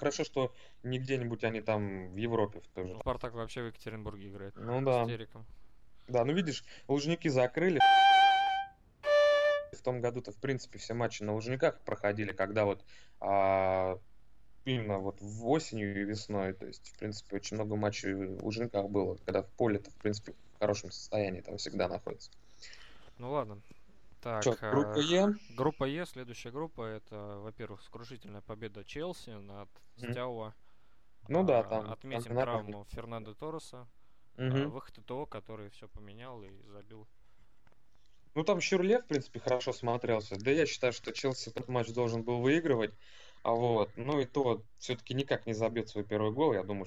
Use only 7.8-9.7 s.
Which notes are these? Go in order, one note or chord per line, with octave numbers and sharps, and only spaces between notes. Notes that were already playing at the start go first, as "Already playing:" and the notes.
Already playing: G5
D5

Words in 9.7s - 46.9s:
в том году-то, в принципе, все матчи на Лужниках проходили, когда вот а, именно вот в осенью и весной, то есть, в принципе, очень много матчей в Лужниках было, когда в поле-то, в принципе, в хорошем состоянии там всегда находится. Ну ладно, так, Чё, группа Е? Группа Е, следующая группа, это, во-первых, сокрушительная победа Челси над mm-hmm. Стяуа. Ну да, там. Отметим там травму Фернандо Торреса. Mm-hmm. Выход ИТО, который все поменял и забил. Ну там Щурле, в принципе, хорошо смотрелся. Да я считаю, что Челси этот матч должен был выигрывать. А вот, ну и то все-таки никак не забьет свой первый гол. Я думаю,